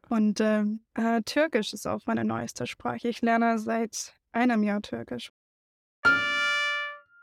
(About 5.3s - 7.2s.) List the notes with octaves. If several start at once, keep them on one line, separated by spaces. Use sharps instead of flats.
D5 F6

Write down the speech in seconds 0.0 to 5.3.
Und ähm, äh, Türkisch ist auch meine neueste Sprache. Ich lerne seit einem Jahr Türkisch.